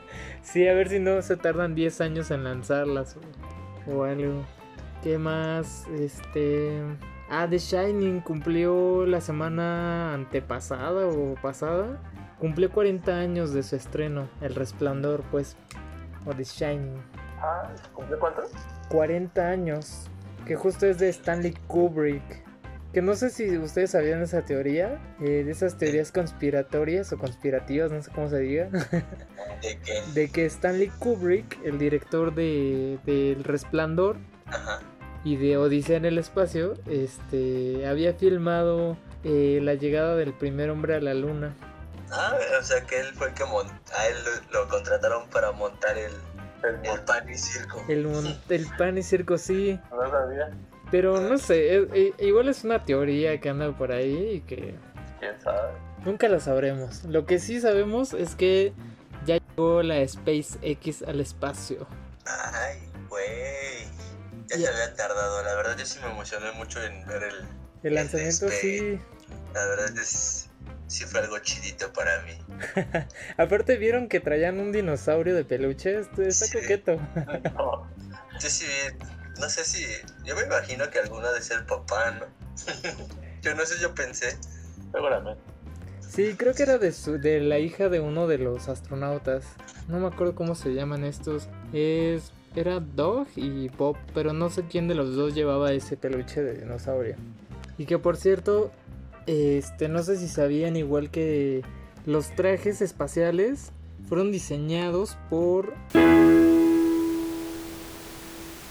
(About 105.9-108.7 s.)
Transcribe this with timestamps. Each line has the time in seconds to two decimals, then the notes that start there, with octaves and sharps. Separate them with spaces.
105.95 E4 G#4 B4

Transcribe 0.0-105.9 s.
Sí, a ver si no se tardan 10 años en lanzarlas o, o algo. ¿Qué más? Este. Ah, The Shining cumplió la semana antepasada o pasada. Cumplió 40 años de su estreno. El Resplandor, pues. O The Shining. ah, ¿cumple cuánto? 40 años. Que justo es de Stanley Kubrick. Que no sé si ustedes sabían esa teoría. eh, de esas teorías conspiratorias o conspirativas, no sé cómo se diga. De que. de que Stanley Kubrick, el director de, de El Resplandor Ajá. y de Odisea en el espacio, este, había filmado eh, la llegada del primer hombre a la luna. Ah, o sea que él fue el que a él lo, lo contrataron para montar el, El el pan y circo. El, mon- el pan y circo, sí. No sabía, Pero no sé, eh, eh, igual es una teoría que anda por ahí y que quién sabe. nunca la sabremos. Lo que sí sabemos es que ya llegó la SpaceX al espacio. Ay, güey. Ya Ya. se había tardado. La verdad, yo sí me emocioné mucho en ver el. El El lanzamiento despegue. sí. La verdad es. Sí fue algo chidito para mí. Aparte vieron que traían un dinosaurio de peluche, Esto está Sí. coqueto. No, Yo sí. No sé si. Yo me imagino que alguno de ser papá, ¿no? yo no sé, yo pensé. seguramente. Sí, creo que era de, su, de la hija de uno de los astronautas. No me acuerdo cómo se llaman estos. Es era Dog y Bob, pero no sé quién de los dos llevaba ese peluche de dinosaurio. Y que por cierto, este, no sé si sabían igual que los trajes espaciales fueron diseñados por